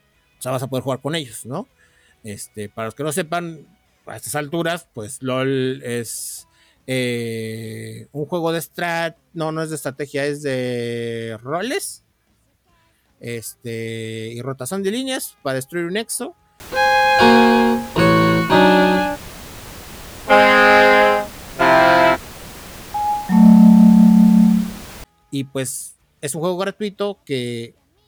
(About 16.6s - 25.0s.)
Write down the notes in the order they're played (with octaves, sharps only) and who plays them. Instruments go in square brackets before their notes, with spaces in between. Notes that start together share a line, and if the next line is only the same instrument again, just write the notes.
[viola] C5 G#5
[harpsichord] A#3 F#4 F5
[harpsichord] A1 C#5 [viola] F#4
[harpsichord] F#3 D#4 [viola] D4 G#5
[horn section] G#3 C4
C3 F3 E4
[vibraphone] G#5
F#3 A3